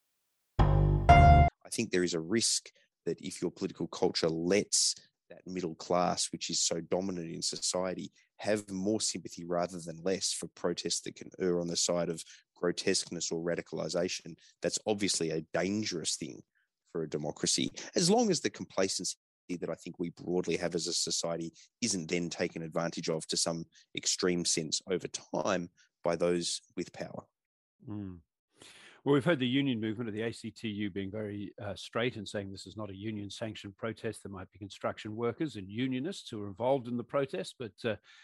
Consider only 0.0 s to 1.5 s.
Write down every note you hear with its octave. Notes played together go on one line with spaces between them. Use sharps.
G1
E1 D2 F5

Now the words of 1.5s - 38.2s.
I think there is a risk that if your political culture lets that middle class, which is so dominant in society, have more sympathy rather than less for protests that can err on the side of grotesqueness or radicalization. That's obviously a dangerous thing for a democracy, as long as the complacency that I think we broadly have as a society isn't then taken advantage of to some extreme sense over time by those with power. Mm. Well, we've heard the union movement of the ACTU being very uh, straight and saying this is not a union sanctioned protest. There might be construction workers and unionists who are involved in the protest, but uh,